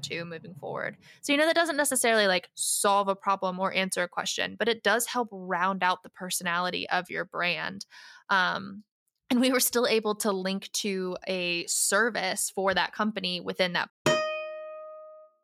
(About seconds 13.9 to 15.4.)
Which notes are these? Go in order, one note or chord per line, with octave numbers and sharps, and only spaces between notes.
D#5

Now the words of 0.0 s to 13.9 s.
to moving forward. So, you know, that doesn't necessarily like solve a problem or answer a question, but it does help round out the personality of your brand. Um, and we were still able to link to a service for that company within that